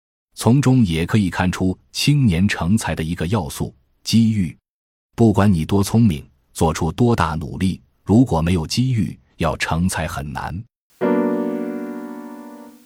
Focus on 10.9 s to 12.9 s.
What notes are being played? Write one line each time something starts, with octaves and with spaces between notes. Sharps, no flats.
F#3 A#3 B3 D4